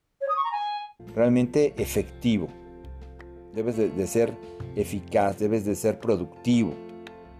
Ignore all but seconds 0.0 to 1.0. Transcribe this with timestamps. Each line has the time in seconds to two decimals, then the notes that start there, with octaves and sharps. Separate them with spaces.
0.21 C#5
0.28 D#6
0.36 C#6
0.44 A#5
0.51 G#5